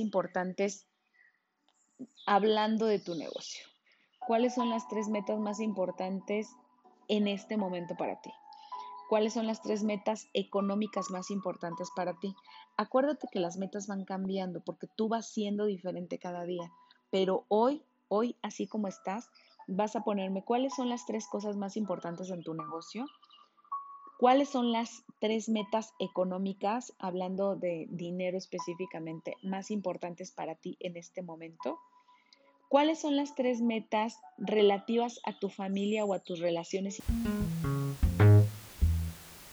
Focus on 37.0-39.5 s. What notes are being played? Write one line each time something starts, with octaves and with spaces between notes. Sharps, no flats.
A#3
G#3
E3
C#3
F2
G#2
E2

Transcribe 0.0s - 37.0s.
importantes hablando de tu negocio. ¿Cuáles son las tres metas más importantes en este momento para ti? ¿Cuáles son las tres metas económicas más importantes para ti? Acuérdate que las metas van cambiando porque tú vas siendo diferente cada día, pero hoy, hoy, así como estás, vas a ponerme cuáles son las tres cosas más importantes en tu negocio, cuáles son las tres metas económicas, hablando de dinero específicamente, más importantes para ti en este momento. ¿Cuáles son las tres metas relativas a tu familia o a tus relaciones